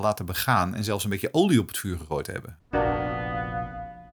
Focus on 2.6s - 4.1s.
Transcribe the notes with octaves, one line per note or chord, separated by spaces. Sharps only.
F1 A#1 F2 B3 D4 F#4 A#4 F5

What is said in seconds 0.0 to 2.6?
laten begaan. En zelfs een beetje olie op het vuur gegooid hebben.